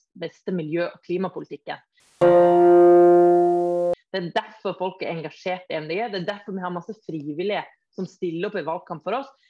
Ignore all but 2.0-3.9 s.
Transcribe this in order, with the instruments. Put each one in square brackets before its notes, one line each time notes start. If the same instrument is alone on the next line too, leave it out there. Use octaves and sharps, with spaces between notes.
[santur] F3 D5 F5 A#5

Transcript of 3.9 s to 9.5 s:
Det er derfor folk er engasjert i MDG. Det er derfor vi har masse frivillige som stiller opp i valgkamp for oss.